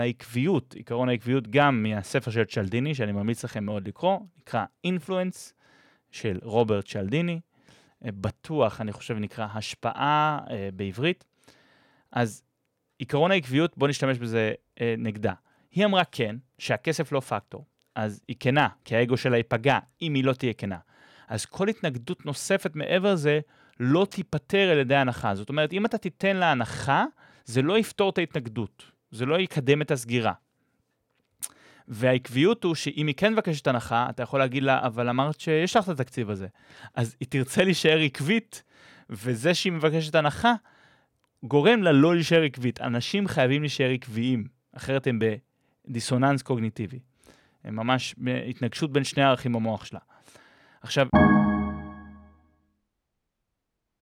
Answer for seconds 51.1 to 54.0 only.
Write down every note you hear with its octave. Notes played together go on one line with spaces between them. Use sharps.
D#2 G#3 B3 D#4 C#6 G#6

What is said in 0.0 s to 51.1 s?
העקביות. עיקרון העקביות גם מהספר של צ'לדיני, שאני ממליץ לכם מאוד לקרוא, נקרא Influence של רוברט צ'לדיני. אה, בטוח, אני חושב, נקרא השפעה אה, בעברית. אז עקרון העקביות, בואו נשתמש בזה אה, נגדה. היא אמרה כן, שהכסף לא פקטור, אז היא כנה, כי האגו שלה ייפגע אם היא לא תהיה כנה. אז כל התנגדות נוספת מעבר לזה לא תיפתר על ידי הנחה. זאת אומרת, אם אתה תיתן לה הנחה, זה לא יפתור את ההתנגדות, זה לא יקדם את הסגירה. והעקביות הוא שאם היא כן מבקשת הנחה, אתה יכול להגיד לה, אבל אמרת שיש לך את התקציב הזה. אז היא תרצה להישאר עקבית, וזה שהיא מבקשת הנחה, גורם לה לא להישאר עקבית. אנשים חייבים להישאר עקביים, אחרת הם בדיסוננס קוגניטיבי. הם ממש בהתנגשות בין שני הערכים במוח שלה. עכשיו,